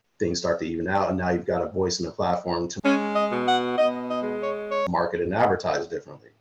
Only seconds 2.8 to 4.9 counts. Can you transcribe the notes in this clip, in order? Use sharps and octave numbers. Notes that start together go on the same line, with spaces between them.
G#3 C#4
D#5
B2
F#5
B2 D#5
D#5
G#3
C#5
C#5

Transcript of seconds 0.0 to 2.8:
things start to even out, and now you've got a voice in the platform to